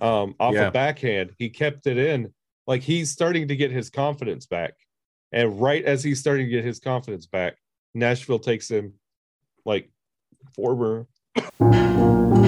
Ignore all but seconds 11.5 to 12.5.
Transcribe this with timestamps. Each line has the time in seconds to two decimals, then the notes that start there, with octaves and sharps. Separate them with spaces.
11.60 B1 A#2 A#3
11.96 B1 A#2 A#3
12.31 A#2 G3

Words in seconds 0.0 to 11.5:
um, off yeah. a backhand. He kept it in. Like he's starting to get his confidence back. And right as he's starting to get his confidence back, Nashville takes him like former